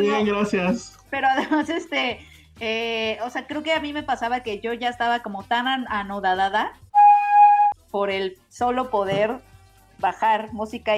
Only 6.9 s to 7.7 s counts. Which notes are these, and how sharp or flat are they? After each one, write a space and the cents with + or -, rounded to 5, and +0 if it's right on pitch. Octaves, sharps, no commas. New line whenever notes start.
G#5 -15